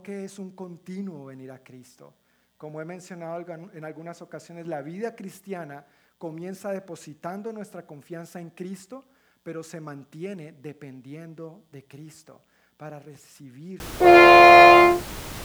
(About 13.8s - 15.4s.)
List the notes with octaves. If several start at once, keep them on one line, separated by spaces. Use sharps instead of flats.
D2 F4